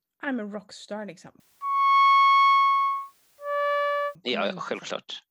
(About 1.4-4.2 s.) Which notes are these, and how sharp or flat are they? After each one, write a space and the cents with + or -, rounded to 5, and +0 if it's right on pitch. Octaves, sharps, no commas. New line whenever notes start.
C#6 -15
D5 -30